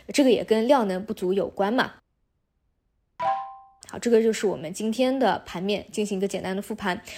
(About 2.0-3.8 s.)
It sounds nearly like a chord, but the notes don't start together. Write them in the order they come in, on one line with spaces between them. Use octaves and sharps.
B5 E5 G5 C6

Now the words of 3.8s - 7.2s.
好，这个就是我们今天的盘面进行一个简单的复盘。